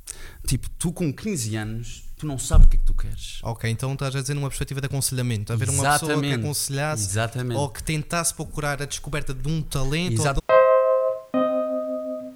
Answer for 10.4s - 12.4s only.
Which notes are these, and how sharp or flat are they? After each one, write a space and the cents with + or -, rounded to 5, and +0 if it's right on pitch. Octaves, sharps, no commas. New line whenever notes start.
C5 +0 D#5 +45
C4 -20 D#5 +0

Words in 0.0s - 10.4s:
Tipo, tu com 15 anos tu não sabes o que é que tu queres. Ok, então estás a dizer numa perspectiva de aconselhamento. Haver uma pessoa que aconselhasse Exatamente. ou que tentasse procurar a descoberta de um talento Exato.